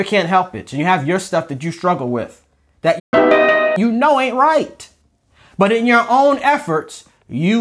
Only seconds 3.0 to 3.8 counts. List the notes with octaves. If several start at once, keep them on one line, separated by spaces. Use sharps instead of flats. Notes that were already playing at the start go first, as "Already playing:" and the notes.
B3 D#4 G4 E5
D#5
D#5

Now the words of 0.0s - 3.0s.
can't help it, and you have your stuff that you struggle with that